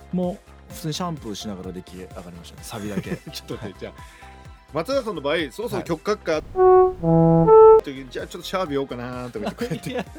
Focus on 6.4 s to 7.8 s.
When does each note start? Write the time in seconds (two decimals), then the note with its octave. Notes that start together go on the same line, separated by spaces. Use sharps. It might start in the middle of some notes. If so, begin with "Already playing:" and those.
6.56 F#4
7.03 E3
7.46 A4